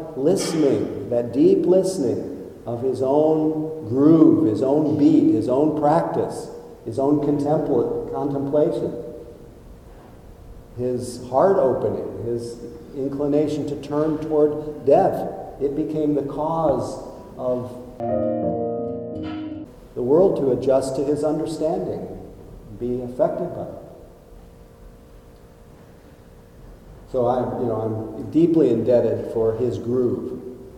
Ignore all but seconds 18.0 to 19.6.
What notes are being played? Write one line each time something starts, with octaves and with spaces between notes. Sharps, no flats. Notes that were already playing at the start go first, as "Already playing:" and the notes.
Already playing: A#2 D5 F5
D#4 C5 D#5
F3 A#4 D5
C4
G#2
D4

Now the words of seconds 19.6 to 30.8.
the world to adjust to his understanding, be affected by it. So I'm, you know, I'm deeply indebted for his groove